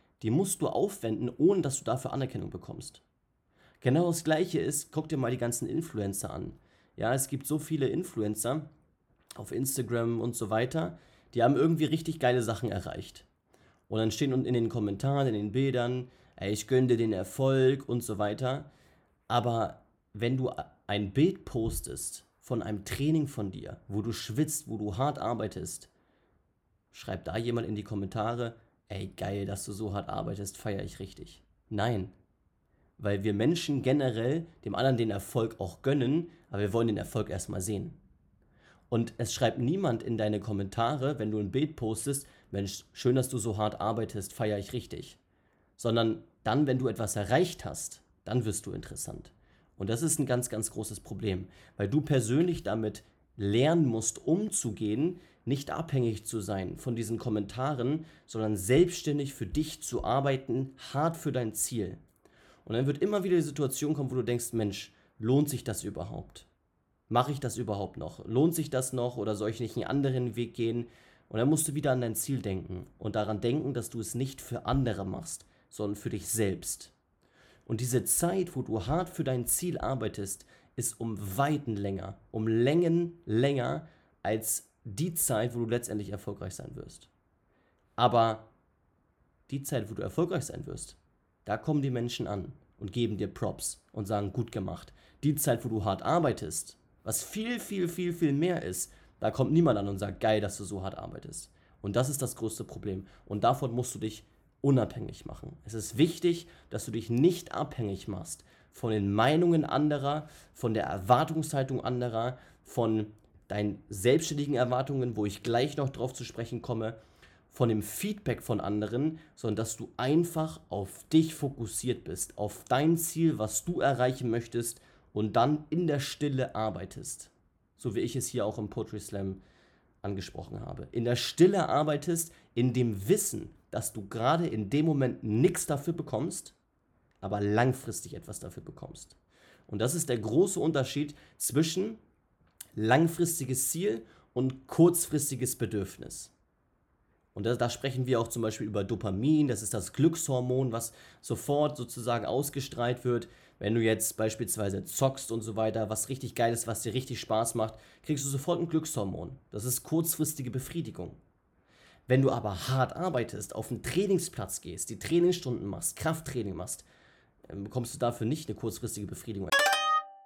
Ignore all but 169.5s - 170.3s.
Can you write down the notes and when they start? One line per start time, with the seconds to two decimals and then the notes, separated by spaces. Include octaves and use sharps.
169.52 C#5
169.59 D5
169.66 G5
169.73 D#5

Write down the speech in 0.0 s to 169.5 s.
die musst du aufwenden, ohne dass du dafür Anerkennung bekommst. Genau das gleiche ist, guck dir mal die ganzen Influencer an. Ja, es gibt so viele Influencer auf Instagram und so weiter, die haben irgendwie richtig geile Sachen erreicht. Und dann stehen in den Kommentaren, in den Bildern, ey, ich gönne dir den Erfolg und so weiter. Aber wenn du ein Bild postest von einem Training von dir, wo du schwitzt, wo du hart arbeitest, schreib da jemand in die Kommentare, ey, geil, dass du so hart arbeitest, feiere ich richtig. Nein. Weil wir Menschen generell dem anderen den Erfolg auch gönnen, aber wir wollen den Erfolg erstmal sehen. Und es schreibt niemand in deine Kommentare, wenn du ein Bild postest, Mensch, schön, dass du so hart arbeitest, feiere ich richtig. Sondern dann, wenn du etwas erreicht hast, dann wirst du interessant. Und das ist ein ganz, ganz großes Problem, weil du persönlich damit lernen musst, umzugehen, nicht abhängig zu sein von diesen Kommentaren, sondern selbstständig für dich zu arbeiten, hart für dein Ziel. Und dann wird immer wieder die Situation kommen, wo du denkst, Mensch, lohnt sich das überhaupt? Mache ich das überhaupt noch? Lohnt sich das noch oder soll ich nicht einen anderen Weg gehen? Und dann musst du wieder an dein Ziel denken und daran denken, dass du es nicht für andere machst, sondern für dich selbst. Und diese Zeit, wo du hart für dein Ziel arbeitest, ist um Weiten länger, um Längen länger als die Zeit, wo du letztendlich erfolgreich sein wirst. Aber die Zeit, wo du erfolgreich sein wirst, da kommen die Menschen an und geben dir Props und sagen, gut gemacht. Die Zeit, wo du hart arbeitest, was viel, viel, viel, viel mehr ist, da kommt niemand an und sagt, geil, dass du so hart arbeitest. Und das ist das größte Problem. Und davon musst du dich unabhängig machen. Es ist wichtig, dass du dich nicht abhängig machst von den Meinungen anderer, von der Erwartungshaltung anderer, von deinen selbstständigen Erwartungen, wo ich gleich noch drauf zu sprechen komme, von dem Feedback von anderen, sondern dass du einfach auf dich fokussiert bist, auf dein Ziel, was du erreichen möchtest und dann in der Stille arbeitest. So wie ich es hier auch im Poetry Slam angesprochen habe. In der Stille arbeitest, in dem Wissen, dass du gerade in dem Moment nichts dafür bekommst, aber langfristig etwas dafür bekommst. Und das ist der große Unterschied zwischen langfristiges Ziel und kurzfristiges Bedürfnis. Und da, da, sprechen wir auch zum Beispiel über Dopamin, das ist das Glückshormon, was sofort sozusagen ausgestrahlt wird. Wenn du jetzt beispielsweise zockst und so weiter, was richtig geil ist, was dir richtig Spaß macht, kriegst du sofort ein Glückshormon. Das ist kurzfristige Befriedigung. Wenn du aber hart arbeitest, auf den Trainingsplatz gehst, die Trainingsstunden machst, Krafttraining machst, bekommst du dafür nicht eine kurzfristige Befriedigung.